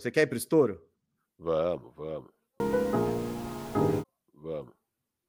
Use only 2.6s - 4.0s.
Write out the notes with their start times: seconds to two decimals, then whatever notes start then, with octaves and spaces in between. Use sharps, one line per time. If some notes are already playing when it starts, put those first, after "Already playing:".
Already playing: D#2 C#3 F3 G#3 A#4
2.73 B4
2.93 A#1 A#2 F3 A#3 G#4
3.75 A1 G2 D#3 G3 A#3 G#4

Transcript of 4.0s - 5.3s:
vamos.